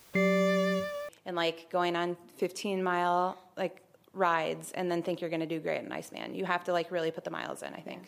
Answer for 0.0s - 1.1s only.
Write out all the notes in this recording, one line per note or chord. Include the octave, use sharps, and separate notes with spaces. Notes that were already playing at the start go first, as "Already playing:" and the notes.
F#3 G4 D5 C7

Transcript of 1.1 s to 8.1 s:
and, like, going on 15 mile, like, rides and then think you're going to do great in Iceman. You have to, like, really put the miles in, I think.